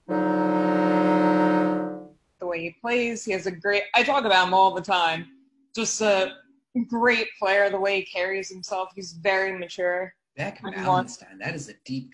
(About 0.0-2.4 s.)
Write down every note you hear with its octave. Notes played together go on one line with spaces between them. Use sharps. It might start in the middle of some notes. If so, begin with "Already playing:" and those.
D3 F3 F#3 D#4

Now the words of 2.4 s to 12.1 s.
the way he plays. He has a great, I talk about him all the time. Just a great player, the way he carries himself. He's very mature. Beck Malenstyn, that is a deep